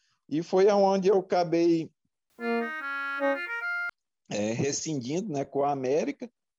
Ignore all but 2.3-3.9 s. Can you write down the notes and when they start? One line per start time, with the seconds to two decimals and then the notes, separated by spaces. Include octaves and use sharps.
2.41 A#3 F4
2.61 D#4
2.81 C#4
3.21 C#4 D#4
3.34 F4
3.48 A#4
3.62 F5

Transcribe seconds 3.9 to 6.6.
é, rescindindo, né, com a América